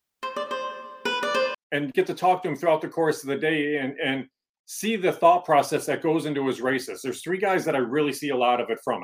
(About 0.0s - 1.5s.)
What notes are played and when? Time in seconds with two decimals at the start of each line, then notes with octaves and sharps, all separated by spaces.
0.23 C5
0.36 D5
0.51 C5
1.05 B4
1.23 D5
1.35 C5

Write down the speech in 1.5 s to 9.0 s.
and get to talk to him throughout the course of the day and and see the thought process that goes into his races. There's three guys that I really see a lot of it from.